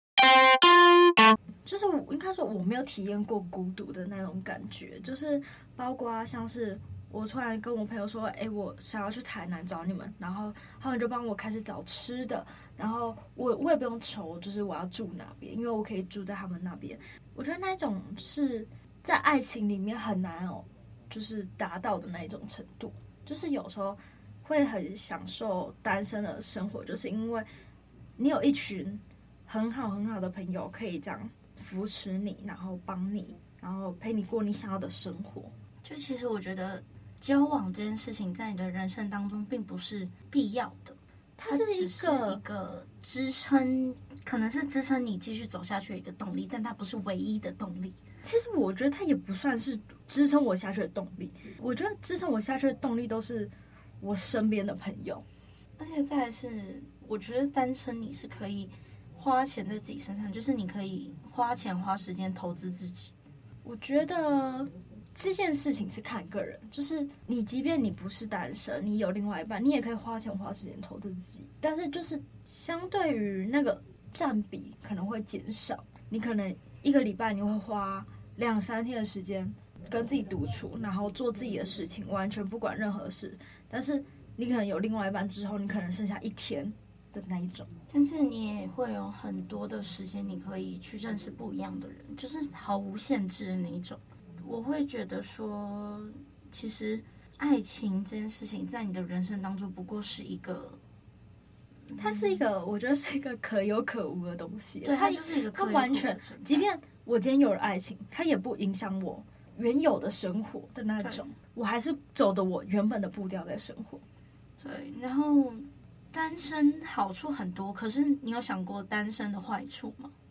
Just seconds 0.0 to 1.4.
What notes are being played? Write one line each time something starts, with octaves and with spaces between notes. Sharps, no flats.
C5 G5
F4
A3